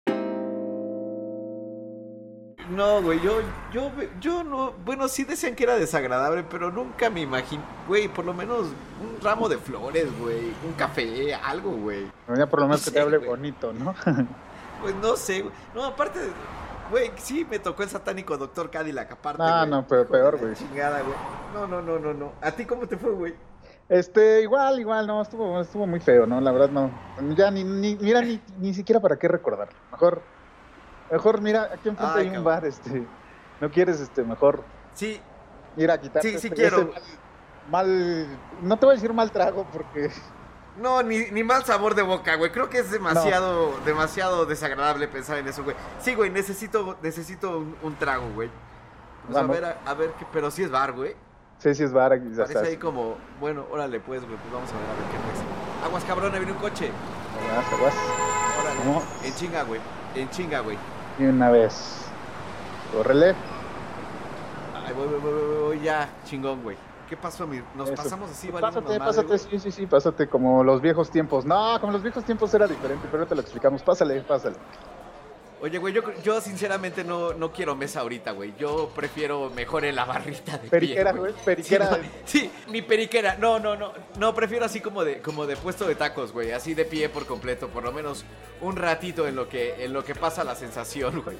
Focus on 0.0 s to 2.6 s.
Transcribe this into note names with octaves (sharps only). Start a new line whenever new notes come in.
A#2 G#3 C4 D#4 E4 G4